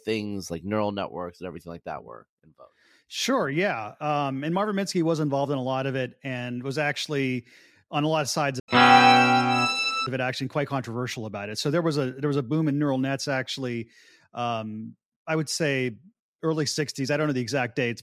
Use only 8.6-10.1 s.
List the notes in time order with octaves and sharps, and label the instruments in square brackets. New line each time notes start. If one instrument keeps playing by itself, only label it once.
[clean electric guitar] B2 B3 C#4 [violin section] G5 E6
[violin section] E6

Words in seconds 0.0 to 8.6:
things like neural networks and everything like that were involved. Sure, yeah. Um, and Marvin Minsky was involved in a lot of it and was actually on a lot of sides